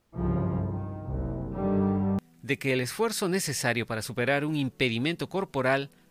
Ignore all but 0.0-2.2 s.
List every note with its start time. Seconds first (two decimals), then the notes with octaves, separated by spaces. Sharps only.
0.16 G1 C2 F#2 C#3 F3
0.69 D#3
1.05 F#1 C2
1.53 G2 D3 D#3 G3